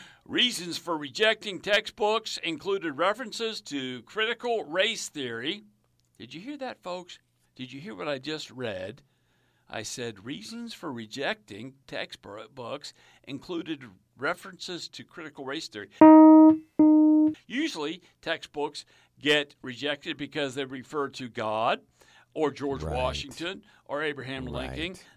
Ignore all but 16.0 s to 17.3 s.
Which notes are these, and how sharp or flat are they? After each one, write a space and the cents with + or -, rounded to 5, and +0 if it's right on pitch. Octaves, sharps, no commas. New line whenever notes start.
D#4 +15
D#4 -20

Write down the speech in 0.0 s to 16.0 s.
Reasons for rejecting textbooks included references to critical race theory. Did you hear that, folks? Did you hear what I just read? I said reasons for rejecting textbooks included references to critical race theory.